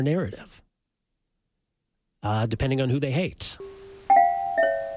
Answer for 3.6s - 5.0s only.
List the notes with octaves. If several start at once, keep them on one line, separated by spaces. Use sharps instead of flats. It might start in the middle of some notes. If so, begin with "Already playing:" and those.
Already playing: G4
G5
F5
E5
C#5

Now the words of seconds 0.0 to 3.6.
narrative. Uh, depending on who they hate.